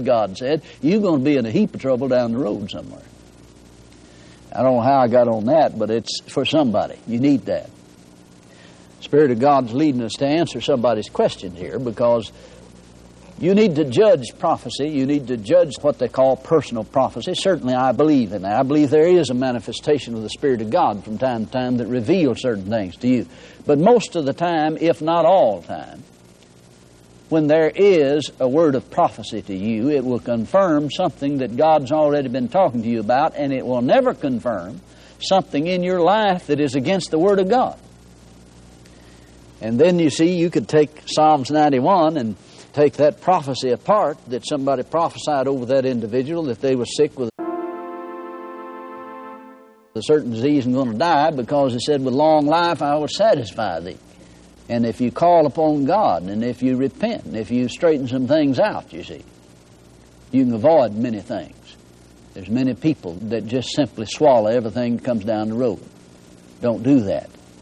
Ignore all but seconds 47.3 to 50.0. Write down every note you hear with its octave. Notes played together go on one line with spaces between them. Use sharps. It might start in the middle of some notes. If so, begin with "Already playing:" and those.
A3 C4 E4 F4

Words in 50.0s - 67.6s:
a certain disease and going to die because he said, With long life I will satisfy thee. And if you call upon God and if you repent and if you straighten some things out, you see, you can avoid many things. There's many people that just simply swallow everything that comes down the road. Don't do that.